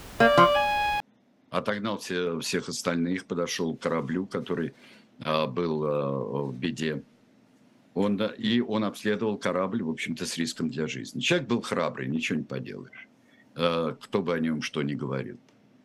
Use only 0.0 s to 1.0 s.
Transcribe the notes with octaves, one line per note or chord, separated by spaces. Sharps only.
A#3 D5
F3
G#5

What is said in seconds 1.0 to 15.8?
отогнал все, всех остальных, подошел к кораблю, который а, был а, в беде. Он, и он обследовал корабль, в общем-то, с риском для жизни. Человек был храбрый, ничего не поделаешь. Э, кто бы о нем что ни говорил.